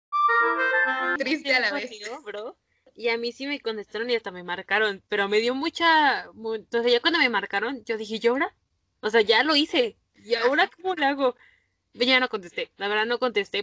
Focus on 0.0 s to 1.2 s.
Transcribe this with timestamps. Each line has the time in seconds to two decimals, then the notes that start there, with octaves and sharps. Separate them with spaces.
0.13 D6
0.29 A#4
0.42 E4
0.57 C5
0.73 A5
0.86 C4
1.01 F4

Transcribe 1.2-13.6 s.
triste a la vez. Bro. Y a mí sí me contestaron y hasta me marcaron, pero me dio mucha, entonces ya cuando me marcaron, yo dije, ¿y ahora? O sea, ya lo hice, ¿y ahora cómo lo hago? Ya no contesté, la verdad no contesté